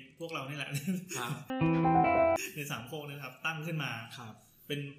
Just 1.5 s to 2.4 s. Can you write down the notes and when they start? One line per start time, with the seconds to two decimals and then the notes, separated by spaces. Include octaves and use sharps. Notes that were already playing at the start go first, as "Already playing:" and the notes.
Already playing: C4
1.61 E3
1.83 C4 G5
1.95 F#5
2.04 E4 F5
2.15 E5